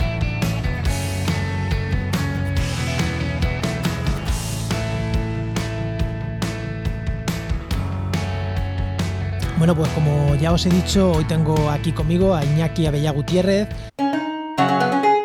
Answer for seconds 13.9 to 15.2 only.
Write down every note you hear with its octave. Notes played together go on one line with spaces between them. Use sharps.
C#4
D#4
F#2 C#3 F#3 F#4
C#4
B3
C#4
G#4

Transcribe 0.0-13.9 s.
Bueno, pues como ya os he dicho, hoy tengo aquí conmigo a Iñaki Abella Gutiérrez,